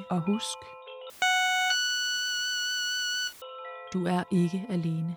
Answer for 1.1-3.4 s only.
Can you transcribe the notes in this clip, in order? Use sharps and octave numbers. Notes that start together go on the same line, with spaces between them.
F#5
F#6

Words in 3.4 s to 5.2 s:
du er ikke alene.